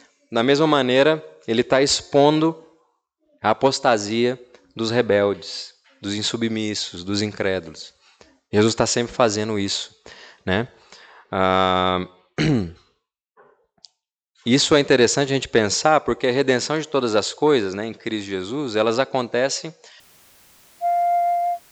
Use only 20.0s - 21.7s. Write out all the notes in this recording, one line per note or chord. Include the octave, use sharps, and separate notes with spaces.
F5